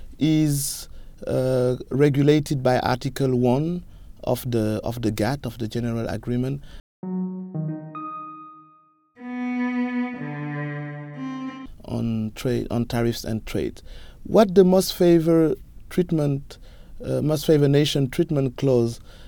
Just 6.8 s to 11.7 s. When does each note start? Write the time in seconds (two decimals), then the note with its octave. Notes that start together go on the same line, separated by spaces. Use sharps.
7.03 F#3
7.55 D#3
7.68 D#4
7.95 D#6
9.20 B3
10.18 D3
11.15 C4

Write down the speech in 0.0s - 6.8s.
is uh, regulated by Article 1 of the of the GATT of the General Agreement